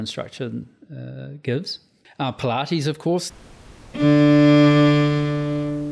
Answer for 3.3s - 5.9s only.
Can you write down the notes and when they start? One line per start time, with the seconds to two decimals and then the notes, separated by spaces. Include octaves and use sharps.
3.96 D3 D4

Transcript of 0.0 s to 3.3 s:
instructor uh, gives. Uh, Pilates, of course,